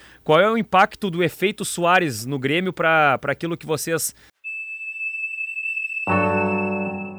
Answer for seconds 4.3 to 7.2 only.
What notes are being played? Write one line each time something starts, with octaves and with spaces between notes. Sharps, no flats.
E7
G2 F#3 A4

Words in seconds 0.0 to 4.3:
Qual é o impacto do efeito Soares no Grêmio para aquilo que vocês